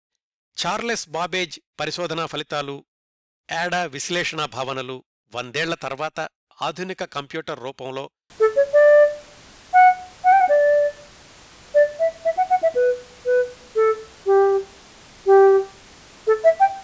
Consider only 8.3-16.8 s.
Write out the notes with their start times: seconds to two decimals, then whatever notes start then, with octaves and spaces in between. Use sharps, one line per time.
8.40 A4
8.56 C#5
8.73 D5
9.74 F#5
10.24 F#5
10.33 G5
10.41 F#5
10.49 D5
11.75 D5
12.00 E5
12.25 E5
12.37 F#5
12.50 F#5
12.63 E5
12.75 B4
13.26 B4
13.76 A4
14.26 G4
15.26 G4
16.27 A4
16.44 E5
16.60 G5